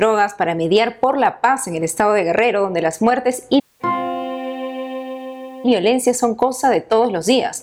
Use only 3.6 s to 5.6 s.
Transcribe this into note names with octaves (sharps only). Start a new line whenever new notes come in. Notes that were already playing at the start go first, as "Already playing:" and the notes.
C4 F4